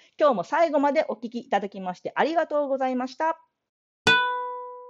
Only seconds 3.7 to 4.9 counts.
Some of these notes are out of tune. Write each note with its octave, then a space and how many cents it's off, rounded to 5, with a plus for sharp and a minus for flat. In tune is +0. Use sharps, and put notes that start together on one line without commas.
B4 +5